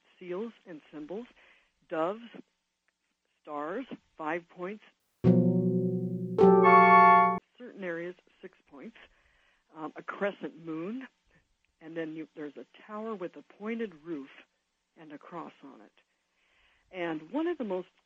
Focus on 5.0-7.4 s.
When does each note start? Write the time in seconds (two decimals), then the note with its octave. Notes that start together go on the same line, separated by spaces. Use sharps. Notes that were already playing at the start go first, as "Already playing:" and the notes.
5.24 B2 F3 F#3
6.39 F#3 G4 A4
6.64 F5 A5 C#6